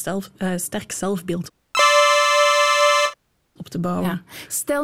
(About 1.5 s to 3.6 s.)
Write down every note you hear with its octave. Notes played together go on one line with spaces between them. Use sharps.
D5 C6 E6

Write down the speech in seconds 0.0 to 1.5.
zelf, uh, sterk zelfbeeld